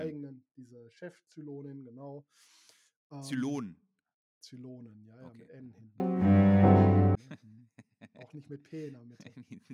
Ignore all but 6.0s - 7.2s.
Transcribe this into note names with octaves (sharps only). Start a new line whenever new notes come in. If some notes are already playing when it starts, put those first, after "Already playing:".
Already playing: F#3 C4 G4
G2
D3 F#3 C4 E4 G4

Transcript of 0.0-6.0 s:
eigenen, diese Chef-Zylonin, genau. Ähm, Zylon. Zylonen, ja, ja, Okay. mit N hinten.